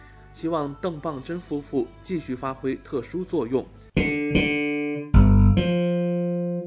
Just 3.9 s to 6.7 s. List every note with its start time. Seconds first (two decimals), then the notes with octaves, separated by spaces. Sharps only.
3.97 D3
4.35 D3
5.14 G1
5.57 F3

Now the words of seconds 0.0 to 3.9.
希望邓棒珍夫妇继续发挥特殊作用。